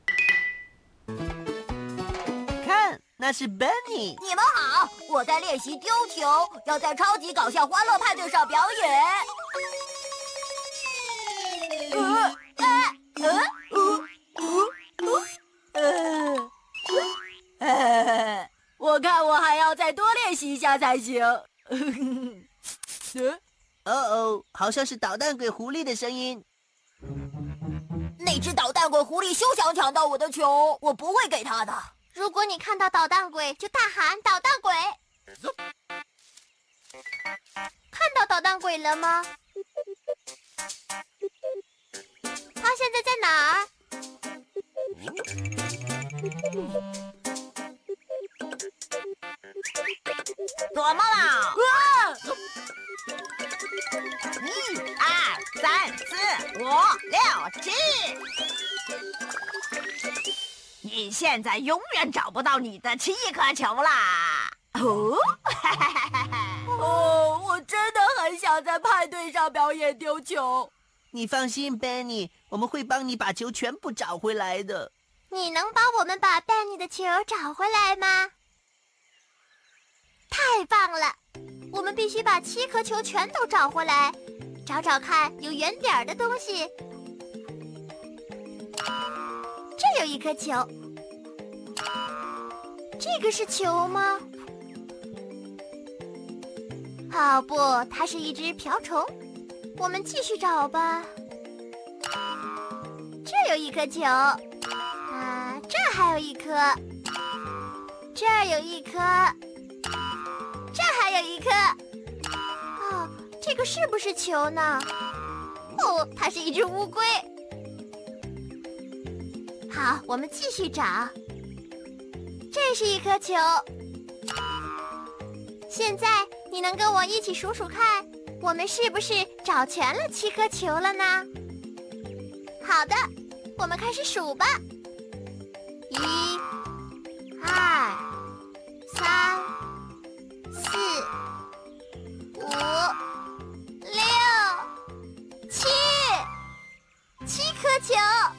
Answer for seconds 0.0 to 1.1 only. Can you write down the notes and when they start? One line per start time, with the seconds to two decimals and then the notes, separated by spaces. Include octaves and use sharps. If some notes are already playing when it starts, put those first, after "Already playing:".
0.08 B6
0.18 D#7
0.29 B6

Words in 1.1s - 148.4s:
看，那是 Benny。你们好，我在练习丢球，要在超级搞笑欢乐派对上表演。呃我看我还要再多练习一下才行。哦哦，好像是捣蛋鬼狐狸的声音。那只捣蛋鬼狐狸休想抢到我的球，我不会给他的。如果你看到捣蛋鬼，就大喊“捣蛋鬼”。看到捣蛋鬼了吗？他现在在哪儿？怎么了？啊！一二三四五六七，你现在永远找不到你的七颗球啦！哦，哦，我真的很想在派对上表演丢球。你放心，Benny，我们会帮你把球全部找回来的。你能帮我们把 Benny 的球找回来吗？太棒了！我们必须把七颗球全都找回来，找找看有圆点儿的东西。这有一颗球，这个是球吗？哦不，它是一只瓢虫。我们继续找吧。这有一颗球，啊，这还有一颗，这儿有一颗。这还有一颗，哦，这个是不是球呢？哦，它是一只乌龟。好，我们继续找。这是一颗球。现在你能跟我一起数数看，我们是不是找全了七颗球了呢？好的，我们开始数吧。一、二、三。四、五、六、七，七颗球，